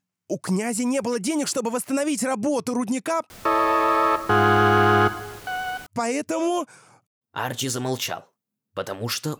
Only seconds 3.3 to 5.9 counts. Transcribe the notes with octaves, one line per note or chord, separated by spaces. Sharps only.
E4 A4 C#5 D#5
G#2 F4 G#4 F#5
F#5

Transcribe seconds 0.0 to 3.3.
У князя не было денег, чтобы восстановить работу рудника,